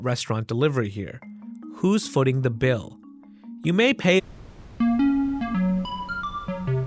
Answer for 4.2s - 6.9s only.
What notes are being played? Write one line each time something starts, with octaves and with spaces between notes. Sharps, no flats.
A#3
C#4
A#3
F#3
B5
F6
D6
F#3
C3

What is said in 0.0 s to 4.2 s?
restaurant delivery here who's footing the bill? You may pay